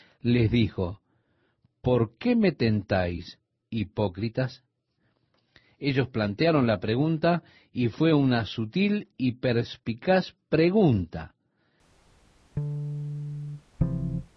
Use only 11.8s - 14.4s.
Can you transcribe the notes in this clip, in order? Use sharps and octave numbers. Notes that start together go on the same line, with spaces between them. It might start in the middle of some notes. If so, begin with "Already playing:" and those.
D3
D1 C3 E3 F3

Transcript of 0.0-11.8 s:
les dijo, ¿por qué me tentáis, hipócritas? Ellos plantearon la pregunta y fue una sutil y perspicaz pregunta.